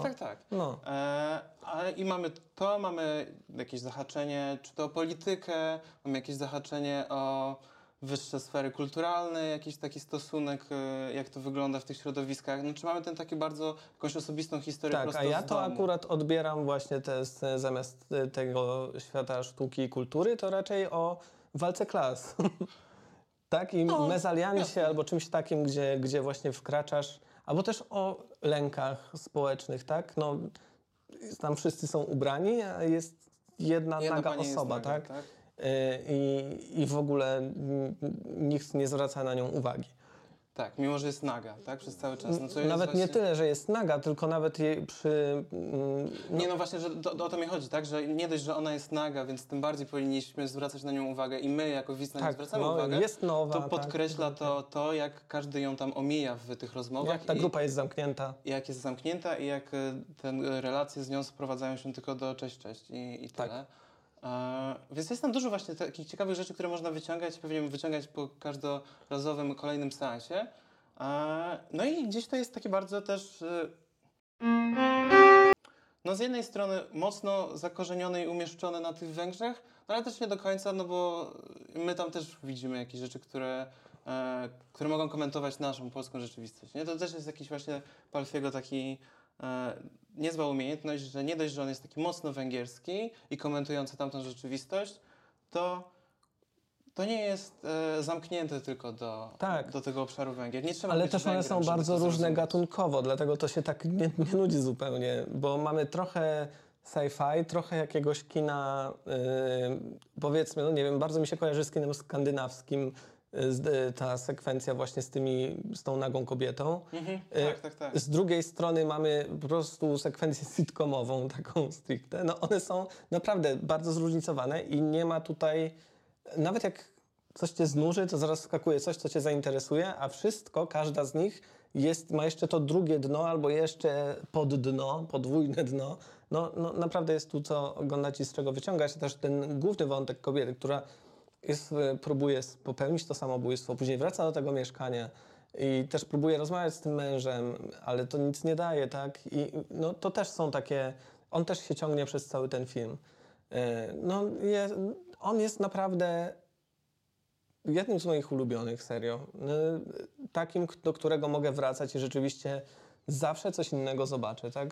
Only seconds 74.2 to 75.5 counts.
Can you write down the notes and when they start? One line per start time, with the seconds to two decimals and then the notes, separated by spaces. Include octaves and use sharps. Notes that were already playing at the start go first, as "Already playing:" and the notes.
74.41 A#3
74.75 C4
75.06 C#4 G4